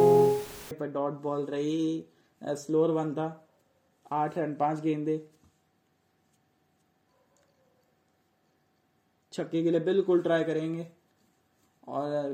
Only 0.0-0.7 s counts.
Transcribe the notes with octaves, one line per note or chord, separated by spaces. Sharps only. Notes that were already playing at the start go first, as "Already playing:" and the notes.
Already playing: C3 F3 G#4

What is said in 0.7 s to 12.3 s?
पर डॉट बॉल रही। स्लोअर वन था। आठ रन पाँच गेंदे छक्के के लिए बिल्कुल ट्राई करेंगे। और